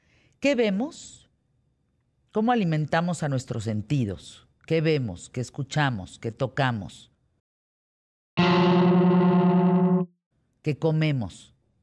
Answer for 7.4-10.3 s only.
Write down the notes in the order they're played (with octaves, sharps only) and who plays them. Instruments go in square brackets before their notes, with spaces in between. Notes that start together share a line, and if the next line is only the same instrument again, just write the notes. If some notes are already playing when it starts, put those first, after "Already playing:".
[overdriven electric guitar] F3 F#3